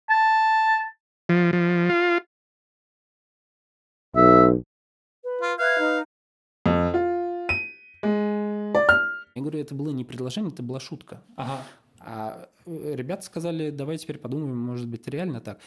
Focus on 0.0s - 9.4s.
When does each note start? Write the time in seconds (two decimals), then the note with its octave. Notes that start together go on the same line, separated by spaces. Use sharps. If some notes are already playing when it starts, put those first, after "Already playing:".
0.10 A5
1.29 F3
1.53 F3
1.89 F4
4.16 B1 E5
5.23 B4
5.41 F4
5.59 B4 E5 F5 F#6 G#6
5.79 D#4
6.66 F2
6.94 F4
7.49 D#7
8.03 G#3
8.75 D5
8.89 F6